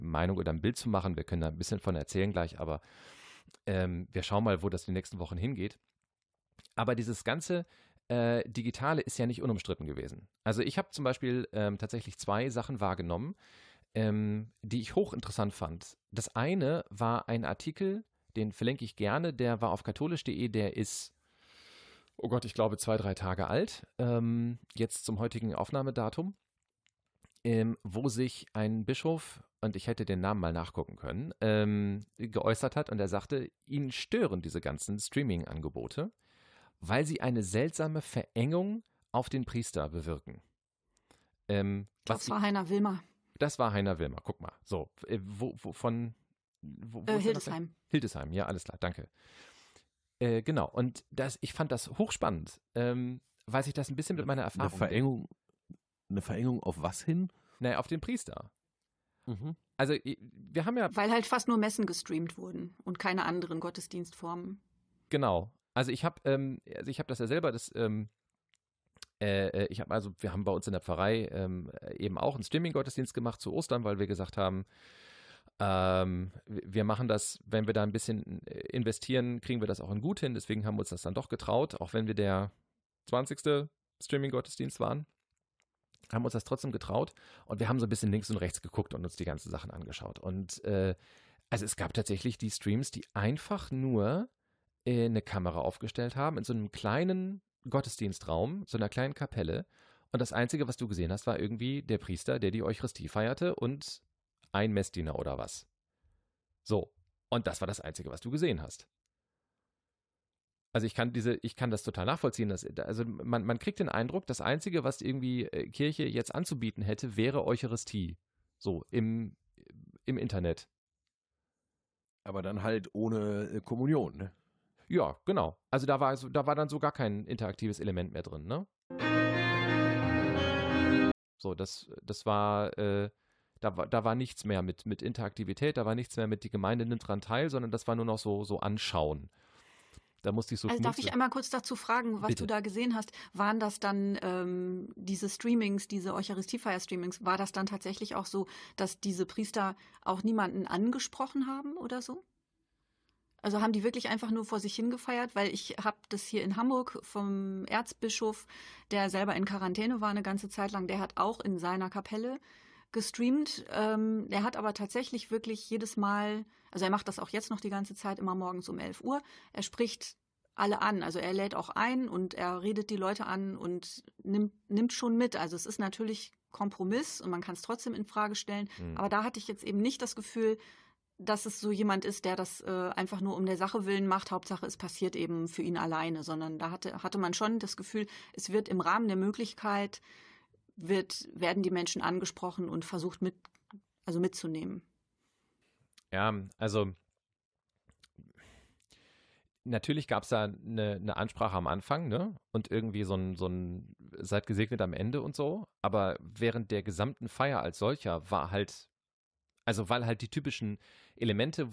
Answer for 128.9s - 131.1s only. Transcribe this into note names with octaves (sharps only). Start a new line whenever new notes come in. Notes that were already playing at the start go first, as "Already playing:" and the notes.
Already playing: F3 C4
A#2 D#4
F3 C4
A#2 F4
F3 C4
A#2 D#4
F3 C4
F2 D#4
C#3 G3 C4
F2 C#4
C#3 G3 C4
F2 D#4
C#3 G3 C4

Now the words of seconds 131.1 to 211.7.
So, das, das war, äh, da war, da war nichts mehr mit, mit Interaktivität, da war nichts mehr mit die Gemeinde nimmt dran teil, sondern das war nur noch so, so anschauen. Da musste ich so Also darf ich einmal kurz dazu fragen, was Bitte. du da gesehen hast? Waren das dann ähm, diese Streamings, diese Eucharistiefeier-Streamings, war das dann tatsächlich auch so, dass diese Priester auch niemanden angesprochen haben oder so? Also haben die wirklich einfach nur vor sich hingefeiert, weil ich habe das hier in Hamburg vom Erzbischof, der selber in Quarantäne war eine ganze Zeit lang, der hat auch in seiner Kapelle gestreamt. Ähm, er hat aber tatsächlich wirklich jedes Mal, also er macht das auch jetzt noch die ganze Zeit, immer morgens um 11 Uhr. Er spricht alle an. Also er lädt auch ein und er redet die Leute an und nimmt, nimmt schon mit. Also es ist natürlich Kompromiss und man kann es trotzdem in Frage stellen. Mhm. Aber da hatte ich jetzt eben nicht das Gefühl, dass es so jemand ist, der das äh, einfach nur um der Sache willen macht. Hauptsache, es passiert eben für ihn alleine, sondern da hatte, hatte man schon das Gefühl, es wird im Rahmen der Möglichkeit wird, werden die Menschen angesprochen und versucht mit, also mitzunehmen. Ja, also natürlich gab es da eine, eine, Ansprache am Anfang, ne? Und irgendwie so ein, so ein seid gesegnet am Ende und so. Aber während der gesamten Feier als solcher war halt, also weil halt die typischen Elemente,